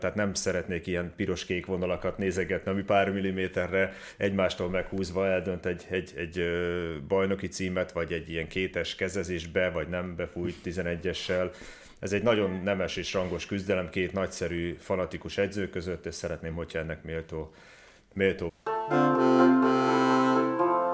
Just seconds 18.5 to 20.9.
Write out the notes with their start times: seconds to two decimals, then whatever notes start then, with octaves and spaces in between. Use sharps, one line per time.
18.66 A3
18.90 D3 C4 F4
19.14 C3 A3
19.39 C4 F4
19.62 C3 A3
19.87 E4 A4
20.10 A3
20.35 E4 A4
20.59 F3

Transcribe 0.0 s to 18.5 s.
tehát nem szeretnék ilyen piros-kék vonalakat nézegetni, ami pár milliméterre egymástól meghúzva eldönt egy, egy, egy bajnoki címet, vagy egy ilyen kétes kezezésbe, vagy nem befújt 11-essel. Ez egy nagyon nemes és rangos küzdelem két nagyszerű, fanatikus edző között, és szeretném, hogyha ennek méltó méltó